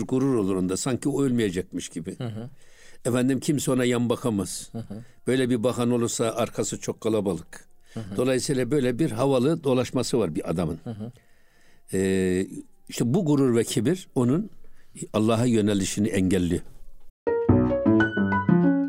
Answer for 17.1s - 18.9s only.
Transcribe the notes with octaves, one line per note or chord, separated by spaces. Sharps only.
A#4
B1
C#5
A2
F#6
G2
B5
F3
C#4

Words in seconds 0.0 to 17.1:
gurur olur onda. Sanki o ölmeyecekmiş gibi. Hı hı. Efendim kimse ona yan bakamaz. Hı hı. Böyle bir bakan olursa arkası çok kalabalık. Hı hı. Dolayısıyla böyle bir havalı dolaşması var bir adamın. Hı hı. Ee, işte bu gurur ve kibir onun Allah'a yönelişini engelliyor.